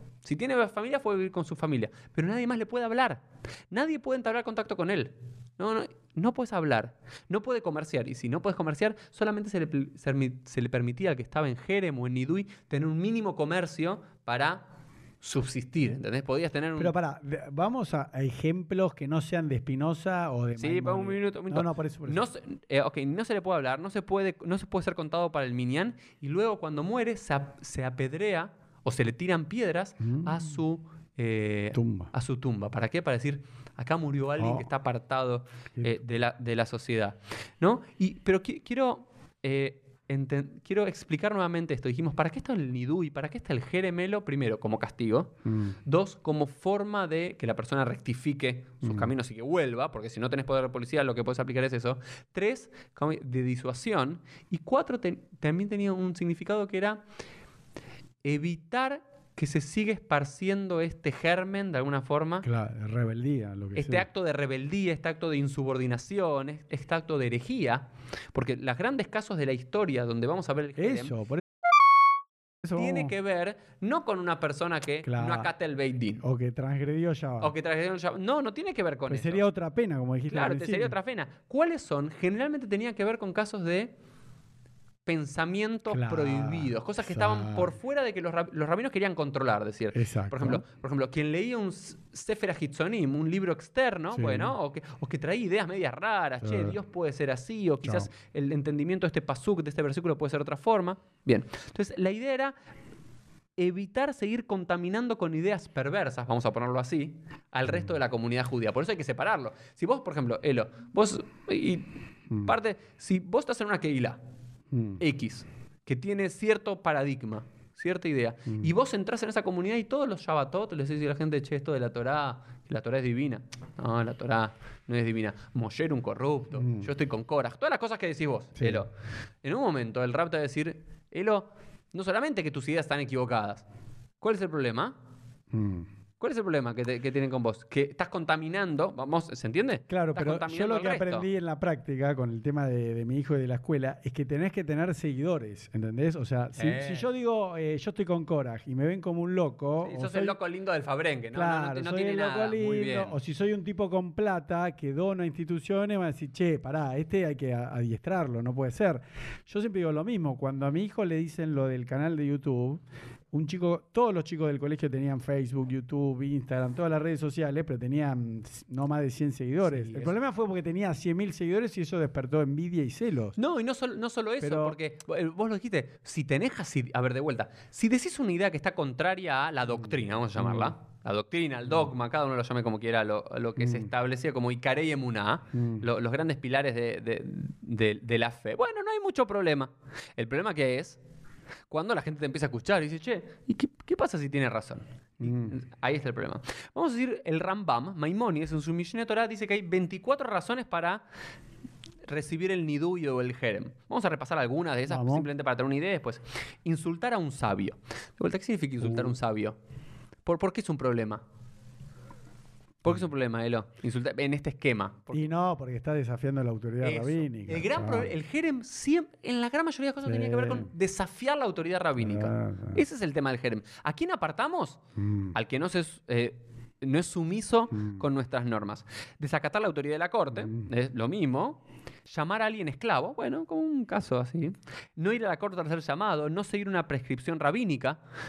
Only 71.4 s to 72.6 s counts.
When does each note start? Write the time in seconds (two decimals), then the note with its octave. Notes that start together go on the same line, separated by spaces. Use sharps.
71.64 F5
71.72 D6
71.80 C#6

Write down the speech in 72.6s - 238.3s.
eso tiene vamos- que ver no con una persona que Claro. no acata el Beit Din. O que transgredió ya va. O que trajeron ya- No, no tiene que ver con Pues eso. sería otra pena, como dijiste. Claro, te sería otra pena. ¿Cuáles son? Generalmente tenían que ver con casos de pensamientos Claro, prohibidos, cosas que estaban por fuera de que los, los rabinos querían controlar, decir. Exacto. Por ejemplo, por ejemplo, quien leía un Sefer HaHitzonim, un libro externo, Sí. bueno, o que, o que traía ideas medias raras, che. Dios puede ser así, o quizás Chao. el entendimiento de este pasuk, de este versículo puede ser de otra forma. Bien, entonces la idea era evitar seguir contaminando con ideas perversas, vamos a ponerlo así, al resto de la comunidad judía. Por eso hay que separarlo. Si vos, por ejemplo, Elo, vos, y Mm. parte, si vos estás en una Keilah Mm. X, que tiene cierto paradigma, cierta idea, Mm. y vos entras en esa comunidad y todos los Shabbatot les decís a la gente, che, esto de la Torá, que la Torá es divina. No, la Torá no es divina. Moshe era un corrupto, Mm. yo estoy con Korah. Todas las cosas que decís vos, Sí. Elo. En un momento el rap te va a decir, Elo, no solamente que tus ideas están equivocadas, ¿cuál es el problema? Mm. ¿Cuál es el problema que, te- que tienen con vos? Que estás contaminando, vamos, ¿se entiende? Claro, Estás pero yo lo que aprendí en la práctica con el tema de, de mi hijo y de la escuela es que tenés que tener seguidores, ¿entendés? O sea, si, Eh. si yo digo eh, yo estoy con Coraj y me ven como un loco. Sí, sos soy- el loco lindo del Fabrenque, ¿no? No, Claro, no, no soy tiene el loco nada. Muy lindo, bien. O si soy un tipo con plata que dona instituciones, van a decir, che, pará, este hay que adiestrarlo, no puede ser. Yo siempre digo lo mismo, cuando a mi hijo le dicen lo del canal de YouTube, un chico, todos los chicos del colegio tenían Facebook, YouTube, Instagram, todas las redes sociales, pero tenían no más de 100 seguidores. Sí, el problema fue porque tenía 100.000 seguidores y eso despertó envidia y celos. No, y no solo, no solo eso, Pero- porque eh, vos lo dijiste, si tenés, asi- a ver, de vuelta, si decís una idea que está contraria a la doctrina, vamos a llamarla, la doctrina, el dogma, cada uno lo llame como quiera, lo, lo que se establecía como Icaré y Emuná, Mm. lo- los grandes pilares de, de- de- de la fe. Bueno, no hay mucho problema. El problema que es cuando la gente te empieza a escuchar y dice, che, ¿y qué, qué pasa si tiene razón? Mm. Ahí está el problema. Vamos a decir, el Rambam, Maimonides, en su Mishneh Torah, dice que hay 24 razones para recibir el nidui o el jerem. Vamos a repasar algunas de esas Vamos. simplemente para tener una idea después. Insultar a un sabio. De vuelta, ¿qué significa insultar a un sabio? ¿Por, por qué es un problema? ¿Por qué es un problema, Elo? Insultar en este esquema. Porque Y no, porque está desafiando la autoridad eso. rabínica. El gran el jerem siempre, en la gran mayoría de cosas Sí. tenía que ver con desafiar la autoridad rabínica. Claro, claro. Ese es el tema del jerem. ¿A quién apartamos? Mm. Al que no se eh, no es sumiso Mm. con nuestras normas. Desacatar la autoridad de la corte, es lo mismo. Llamar a alguien esclavo, bueno, como un caso así. No ir a la corte al ser llamado, no seguir una prescripción rabínica.